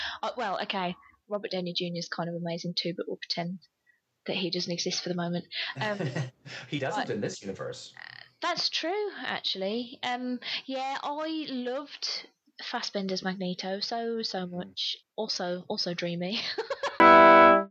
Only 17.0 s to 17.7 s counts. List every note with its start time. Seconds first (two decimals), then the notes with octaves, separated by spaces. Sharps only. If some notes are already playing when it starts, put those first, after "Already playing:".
Already playing: G3 B3 E4